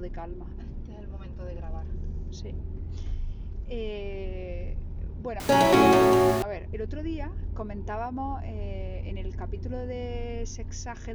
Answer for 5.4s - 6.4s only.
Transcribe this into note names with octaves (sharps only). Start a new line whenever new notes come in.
F#3 C#4
E4
A2 C#4 F#4
A2
A2